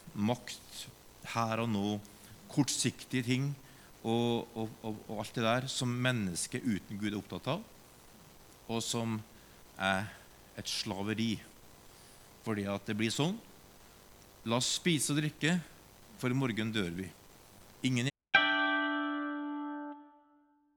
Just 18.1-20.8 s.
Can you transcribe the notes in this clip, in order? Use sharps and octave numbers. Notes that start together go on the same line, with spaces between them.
D4 D5 E5 G5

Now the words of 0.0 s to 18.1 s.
makt, her og nå, kortsiktige ting og, og, og, og alt det der som mennesket uten Gud er opptatt av, og som er et slaveri. Fordi at det blir sånn. La oss spise og drikke, for i morgen dør vi. Ingen